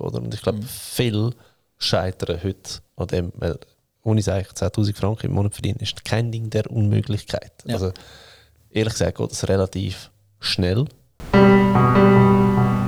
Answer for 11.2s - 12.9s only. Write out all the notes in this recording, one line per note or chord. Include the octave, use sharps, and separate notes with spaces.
B2 G3
B2
G3
B2
B2